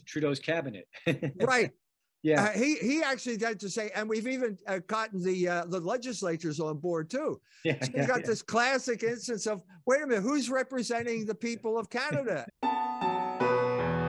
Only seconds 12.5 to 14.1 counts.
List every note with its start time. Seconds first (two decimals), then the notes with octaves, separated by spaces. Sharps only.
12.63 B3 A5
13.01 F#3 A5
13.40 B2 B4
13.79 E2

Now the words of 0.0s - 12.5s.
Trudeau's cabinet. right. Yeah, uh, he he actually had to say, and we've even uh, gotten the uh, the legislatures on board too. Yeah, so yeah, got yeah. this classic instance of wait a minute, who's representing the people of Canada